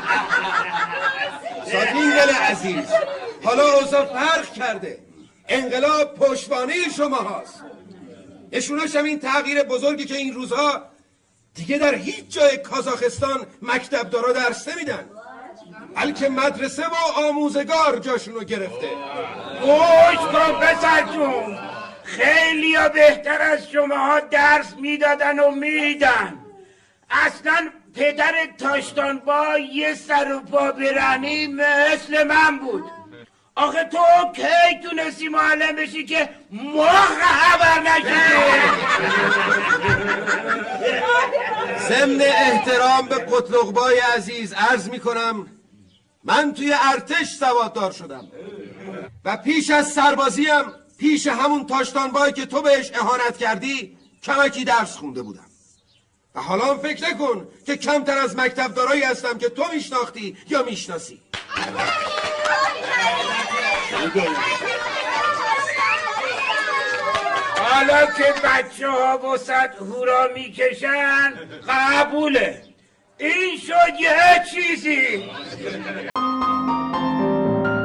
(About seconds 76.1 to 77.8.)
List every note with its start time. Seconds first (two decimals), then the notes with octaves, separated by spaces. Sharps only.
76.16 C4 C6 D#6
76.41 C4 C6 D#6
76.67 C4 A#5 D6
76.93 C4 A5 C6
77.19 G3
77.45 A2
77.65 F6